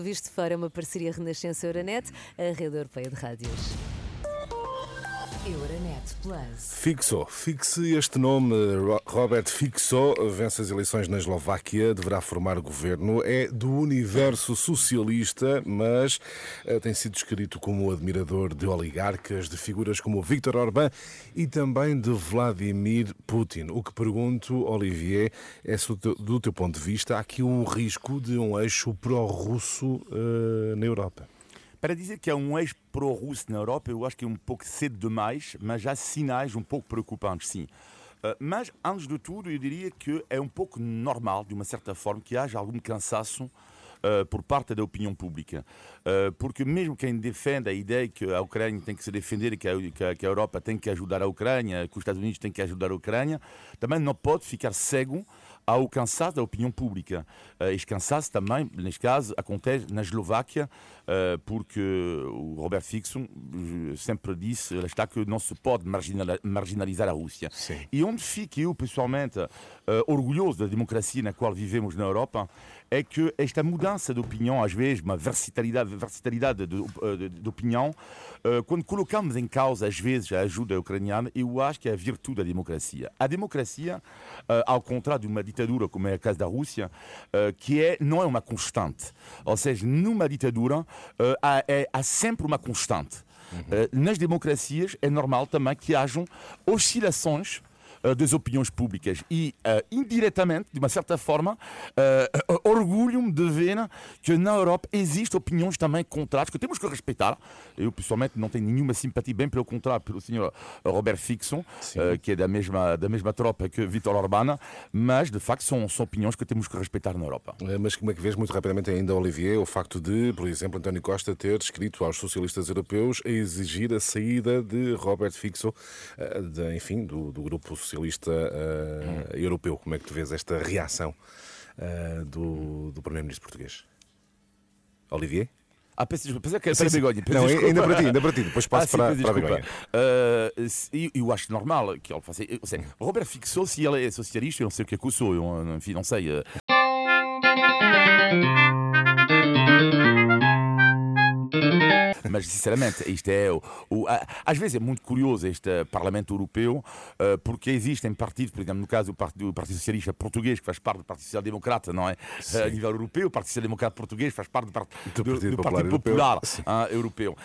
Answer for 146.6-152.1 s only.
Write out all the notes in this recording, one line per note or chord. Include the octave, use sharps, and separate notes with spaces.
C4 D5
F4
C4 F4
C4
F4
C4
G#3 F4
G3 D#4
D4
G3 D#4
G3
F3
C3
D4
D#4
F4
F4
D#3 D4
D3
C3
D3 D#4
D#3
D3
F4
A#2 G4
G#4
F5
C3 G#5
G5
G#5
D#3
D3
F3
D#3 A#5
G3 G#5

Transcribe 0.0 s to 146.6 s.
O Visto Fora é uma parceria Renascença Euronet, a rede europeia de rádios. Euronet Plus. Fixo, fixe este nome. Ro- Robert Fixo vence as eleições na Eslováquia, deverá formar governo. É do universo socialista, mas eh, tem sido descrito como admirador de oligarcas, de figuras como Viktor Orbán e também de Vladimir Putin. O que pergunto, Olivier, é se do teu, ponto de vista há aqui um risco de um eixo pró-russo eh, na Europa. Para dizer que é um eixo pró-russo na Europa, eu acho que é um pouco cedo demais, mas há sinais um pouco preocupantes, sim. Uh, mas, antes de tudo, eu diria que é um pouco normal, de uma certa forma, que haja algum cansaço uh, por parte da opinião pública. Uh, porque mesmo quem defende a ideia que a Ucrânia tem que se defender que a- que a Europa tem que ajudar a Ucrânia, que os Estados Unidos têm que ajudar a Ucrânia, também não pode ficar cego ao cansaço da opinião pública. Uh, este cansaço também, neste caso, acontece na Eslováquia, uh, porque o Robert Fixon uh, sempre disse, está, que não se pode marginalizar a Rússia. Sim. E onde fico eu, pessoalmente, orgulhoso da democracia na qual vivemos na Europa, é que esta mudança de opinião, às vezes, uma versatilidade, versatilidade de, de- de opinião, uh, quando colocamos em causa, às vezes, a ajuda ucraniana, eu acho que é a virtude da democracia. A democracia, uh, ao contrário de uma ditadura, como é o caso da Rússia, que é, não é uma constante. Ou seja, numa ditadura, há, é- há sempre uma constante. Uh, nas democracias é normal também que hajam oscilações uh, das opiniões públicas e, uh, indiretamente, de uma certa forma, orgulho-me de ver que na Europa existem opiniões também contrárias que temos que respeitar. Eu, pessoalmente, não tenho nenhuma simpatia, bem pelo contrário, pelo senhor Robert Fixon, que é da mesma, da mesma tropa que Vítor Orbán, mas, de facto, são, são opiniões que temos que respeitar na Europa. Mas como é que vês, muito rapidamente ainda, Olivier, o facto de, por exemplo, António Costa ter escrito aos socialistas europeus a exigir a saída de Robert Fixo, eh, de, enfim, do, do grupo socialista uh, europeu. Como é que tu vês esta reação uh, do, do primeiro-ministro português? Olivier? Ah, peço desculpa, pensei que era para Begonha. Não, ainda para ti, ainda para ti, depois passo ah, sim, para, para a Begonha. Uh, eu acho normal que ele faça. Seja, Robert fixou se ele é socialista, eu não sei o que é que eu sou, eu, enfim, não sei, uh,